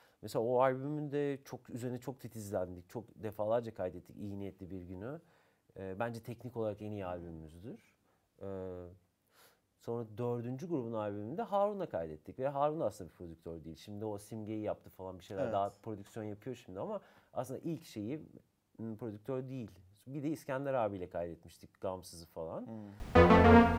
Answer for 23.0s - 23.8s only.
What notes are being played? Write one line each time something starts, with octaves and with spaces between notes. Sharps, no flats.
F2 B3
F2 A3
F2 A#3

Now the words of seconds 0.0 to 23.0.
Mesela o albümün de çok üzerine çok titizlendik. Çok defalarca kaydettik iyi niyetli bir günü. E, bence teknik olarak en iyi albümümüzdür. E, Sonra dördüncü grubun albümünde Harun'la kaydettik ve Harun da aslında bir prodüktör değil. Şimdi o simgeyi yaptı falan bir şeyler Evet. daha prodüksiyon yapıyor şimdi ama aslında ilk şeyi prodüktör değil. Bir de İskender abiyle kaydetmiştik Gamsız'ı falan.